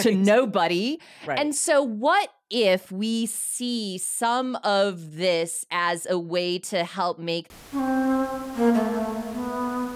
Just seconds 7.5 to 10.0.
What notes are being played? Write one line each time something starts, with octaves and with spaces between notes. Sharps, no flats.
C#4
C4
A#3
A3
A3
B3